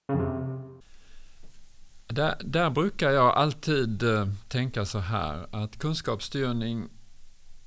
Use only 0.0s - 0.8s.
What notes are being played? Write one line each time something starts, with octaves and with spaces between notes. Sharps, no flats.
C#3
F2
C3